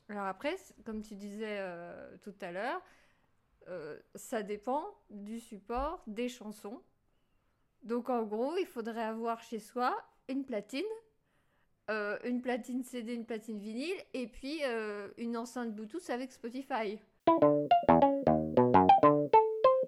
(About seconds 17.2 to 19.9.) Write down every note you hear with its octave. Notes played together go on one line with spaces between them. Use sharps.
E4
D3
F5
E2
C#4
D#2
B2
F#2
G5
D3
A4
C5